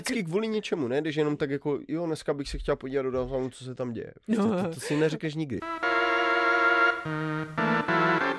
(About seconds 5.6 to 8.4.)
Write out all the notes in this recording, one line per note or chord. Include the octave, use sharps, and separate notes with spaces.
E4
E4 F4 A#4 C#5 F5
D#3
E3 A3 A#3 D4
E3 F#3 E4 F4 A4
C#4 G4 A4 C5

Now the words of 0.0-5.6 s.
vždycky kvůli něčemu, ne? Když jenom tak jako, jo, dneska bych se chtěla podívat do downtownu, co se tam děje. No. To, to, si neřekneš nikdy.